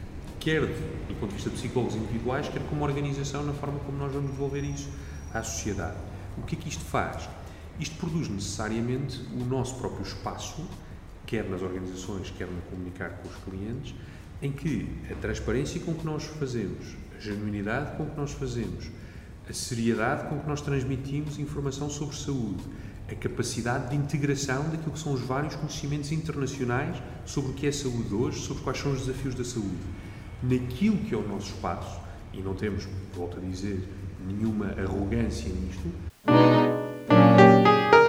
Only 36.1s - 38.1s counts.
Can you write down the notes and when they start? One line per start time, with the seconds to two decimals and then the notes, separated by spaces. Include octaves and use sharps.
36.28 B2 G#3 B3 D4 D#4
37.10 A#2 F#3 A#3 C#4 D4
37.38 G4
37.65 G#4
37.93 A#4